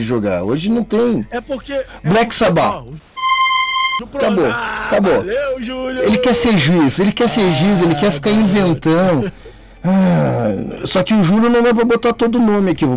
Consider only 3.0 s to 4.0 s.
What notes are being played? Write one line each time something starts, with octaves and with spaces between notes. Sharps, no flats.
C6